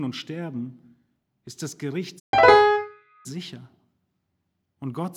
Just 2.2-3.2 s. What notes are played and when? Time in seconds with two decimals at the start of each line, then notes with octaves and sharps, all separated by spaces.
2.33 G5
2.38 E5
2.43 B4
2.48 G#4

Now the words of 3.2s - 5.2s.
sicher. Und Gott